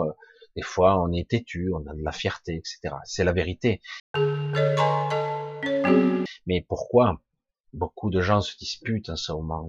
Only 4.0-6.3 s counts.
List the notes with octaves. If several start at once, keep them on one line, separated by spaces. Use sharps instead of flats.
D3 G#4
D3 A4 C#5 D#5
B4 D#5 G#5 A#5 C6 C#6
A4 D#5 A5
C#4 C#5
F#3 B3 C4 F#4 G#4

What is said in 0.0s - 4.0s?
Euh, des fois, on est têtu, on a de la fierté, etc. C'est la vérité.